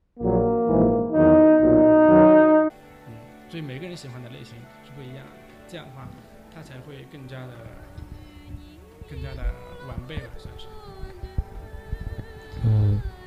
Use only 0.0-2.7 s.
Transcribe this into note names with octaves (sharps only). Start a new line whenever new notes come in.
A#1 A#2 F#3 A#3
A#1 G#2 E3
E2 D#3 F#3 D#4
B1 A#2 F#3 D#4
F#2 D#3 F#3